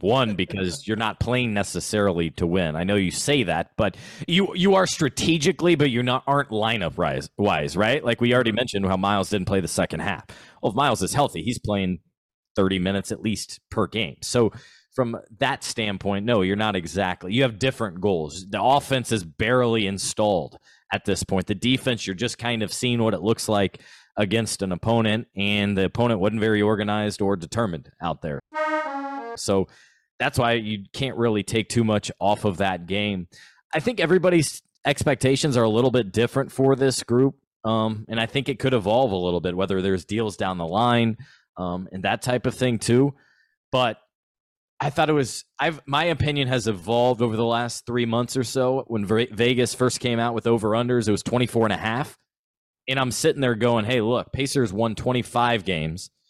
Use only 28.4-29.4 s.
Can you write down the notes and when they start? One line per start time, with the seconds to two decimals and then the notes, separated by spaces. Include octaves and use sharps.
28.54 D#4
28.85 C#4
29.17 A#3